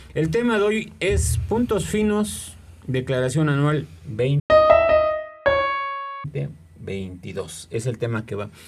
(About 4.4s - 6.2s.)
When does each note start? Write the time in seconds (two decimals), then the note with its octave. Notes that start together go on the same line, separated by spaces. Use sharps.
4.50 D#5
4.70 E5
4.89 D#5
5.46 C#5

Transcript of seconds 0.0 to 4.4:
el tema de hoy es puntos finos, declaración anual